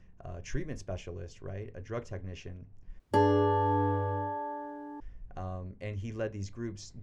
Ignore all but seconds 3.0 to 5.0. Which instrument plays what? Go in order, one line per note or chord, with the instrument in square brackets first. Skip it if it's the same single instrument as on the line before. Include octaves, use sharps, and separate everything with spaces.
[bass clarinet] G2 [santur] D4 [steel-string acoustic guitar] G#4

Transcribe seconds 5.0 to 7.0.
um, and he led these groups.